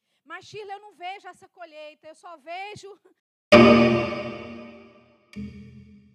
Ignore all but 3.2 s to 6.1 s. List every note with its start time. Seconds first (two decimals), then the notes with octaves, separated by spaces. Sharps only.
3.52 A#2 G4 D#5